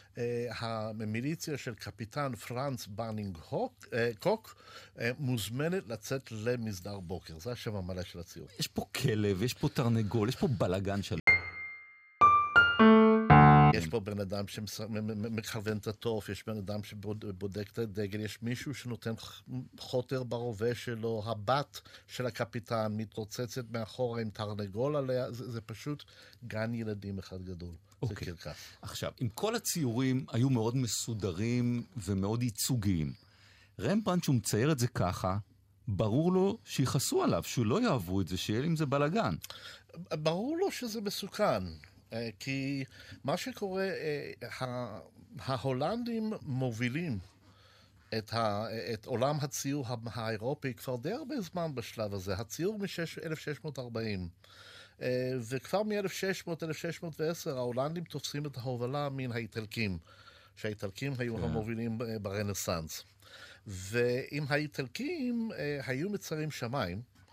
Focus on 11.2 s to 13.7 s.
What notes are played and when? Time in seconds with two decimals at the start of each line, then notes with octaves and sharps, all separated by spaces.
11.27 C7
12.21 D6
12.56 F6
12.79 A3
13.30 D2